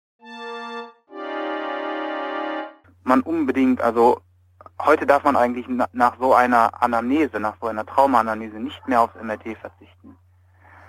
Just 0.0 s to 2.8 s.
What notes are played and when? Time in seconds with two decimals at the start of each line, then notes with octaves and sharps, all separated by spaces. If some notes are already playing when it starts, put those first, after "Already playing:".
0.22 A#3 A5
1.10 C#4 D#4 F4 G4 D5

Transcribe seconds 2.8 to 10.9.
man unbedingt, also heute darf man eigentlich nach so einer Anamnese, nach so einer Traumaanamnese nicht mehr aufs MRT verzichten.